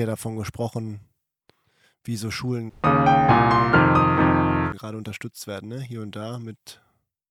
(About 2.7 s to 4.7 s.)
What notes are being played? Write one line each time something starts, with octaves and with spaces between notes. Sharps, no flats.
D#2 C#3 D#6
G5
C2 A#2 G#5
C6
F2 C3 D#3 F6
D#6
F2 C3 D#3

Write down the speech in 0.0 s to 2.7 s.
ja davon gesprochen, wie so Schulen